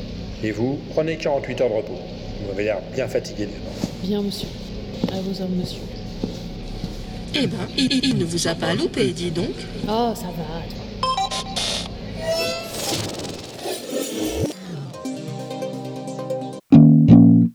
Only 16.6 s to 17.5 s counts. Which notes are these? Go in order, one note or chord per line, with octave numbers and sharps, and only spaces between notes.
D#3 A#3 C#4
A#2 F3 A#3 C#4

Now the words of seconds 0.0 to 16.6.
Et vous, prenez 48 heures de repos. Vous m'avez l'air bien fatigué, lieutenant. Bien, monsieur. À vos ordres, monsieur. Eh ben, il, il ne vous a pas loupé, dis donc. Oh, ça va, toi.